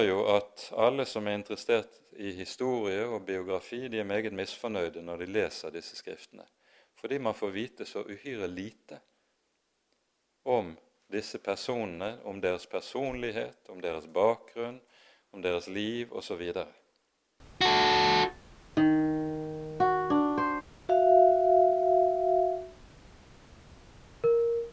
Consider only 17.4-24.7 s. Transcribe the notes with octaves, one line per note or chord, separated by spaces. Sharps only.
F#4 A4
D#3
F#4
D4
C5
F#4 E5 F5
A#4